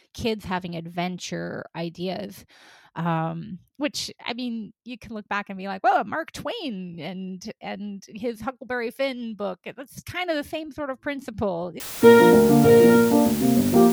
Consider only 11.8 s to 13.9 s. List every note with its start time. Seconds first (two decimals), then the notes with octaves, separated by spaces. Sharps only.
12.02 A#2 A#4
12.18 F3 A#3 D4
12.33 D2
12.49 D3 A#3 D4
12.64 A#1 A#4
12.80 A#2 F3
12.94 A#2
13.10 A#3 D4 A#4
13.25 D2
13.41 C3 A#3
13.56 G1
13.72 F3 A#3 G4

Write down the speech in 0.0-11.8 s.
kids having adventure ideas um, which i mean you can look back and be like well mark twain and and his huckleberry finn book it's kind of the same sort of principle.